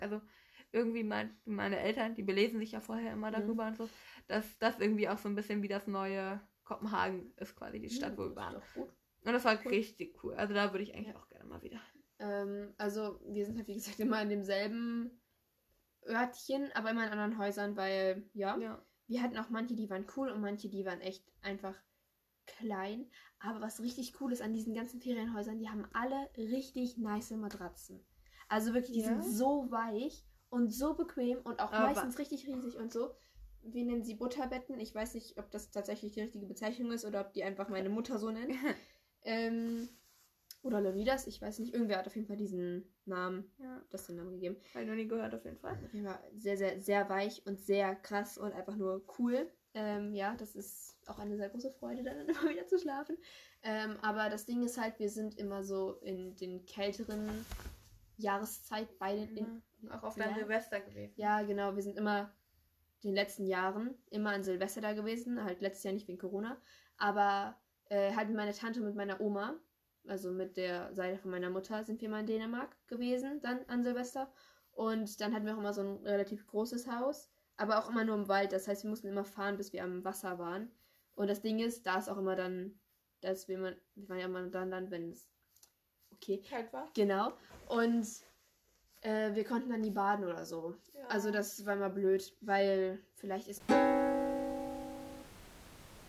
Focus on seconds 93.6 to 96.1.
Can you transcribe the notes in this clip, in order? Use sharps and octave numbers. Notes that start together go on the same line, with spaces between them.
C4 C#4 D#4 G#4 B4 C#5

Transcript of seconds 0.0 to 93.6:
also irgendwie mein, meine Eltern, die belesen sich ja vorher immer Mhm. darüber und so, dass das irgendwie auch so ein bisschen wie das neue Kopenhagen ist quasi die Stadt, wo wir waren. ist doch gut. Und das war Cool. richtig cool. Also da würde ich eigentlich Ja. auch gerne mal wieder. Ähm, also wir sind halt wie gesagt immer in demselben Örtchen, aber immer in anderen Häusern, weil ja, Ja. wir hatten auch manche, die waren cool und manche, die waren echt einfach klein. Aber was richtig cool ist an diesen ganzen Ferienhäusern, die haben alle richtig nice Matratzen. Also wirklich, die Ja? sind so weich und so bequem und auch Aber- meistens richtig riesig und so. Wir nennen sie Butterbetten. Ich weiß nicht, ob das tatsächlich die richtige Bezeichnung ist oder ob die einfach meine Mutter so nennt. ähm, oder Leonidas, ich weiß nicht. Irgendwer hat auf jeden Fall diesen Namen, ja. das den Namen gegeben. Habe ich noch nie gehört auf jeden Fall. Auf jeden Fall sehr, sehr, sehr weich und sehr krass und einfach nur cool. Ähm, ja, das ist auch eine sehr große Freude, dann immer wieder zu schlafen. Ähm, aber das Ding ist halt, wir sind immer so in den kälteren Jahreszeit bei den. In, Auch auf dein Ja. Silvester gewesen. ja, genau, wir sind immer den letzten Jahren immer an Silvester da gewesen. Halt letztes Jahr nicht wegen Corona. Aber äh, halt mit meiner Tante und mit meiner Oma, also mit der Seite von meiner Mutter, sind wir mal in Dänemark gewesen, dann an Silvester. Und dann hatten wir auch immer so ein relativ großes Haus, aber auch immer nur im Wald. Das heißt, wir mussten immer fahren, bis wir am Wasser waren. Und das Ding ist, da ist auch immer dann, dass wir immer, wir waren ja immer dann, dann wenn es okay, Kalt war? genau. Und äh, wir konnten dann nie baden oder so. Ja. Also das war mal blöd, weil vielleicht ist